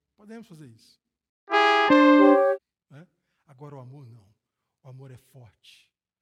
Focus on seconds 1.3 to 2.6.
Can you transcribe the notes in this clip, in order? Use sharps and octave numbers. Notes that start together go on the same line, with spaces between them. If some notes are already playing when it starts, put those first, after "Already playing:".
E4 G4 G#4
D4 C5 A5
G4 C#5